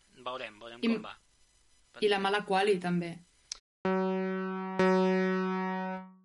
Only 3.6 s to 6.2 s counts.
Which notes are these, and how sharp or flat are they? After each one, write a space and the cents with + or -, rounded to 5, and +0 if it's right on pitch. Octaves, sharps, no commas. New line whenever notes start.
F#3 +30
F#3 +15